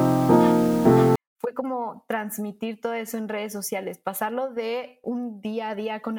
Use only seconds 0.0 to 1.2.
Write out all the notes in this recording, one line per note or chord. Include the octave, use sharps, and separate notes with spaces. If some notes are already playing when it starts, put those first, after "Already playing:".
Already playing: C3 F3 C4 D#4 G4
F3 A#3 D#4
C3 F3 A3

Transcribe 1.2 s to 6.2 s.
fue como transmitir todo eso en redes sociales, pasarlo de un día a día con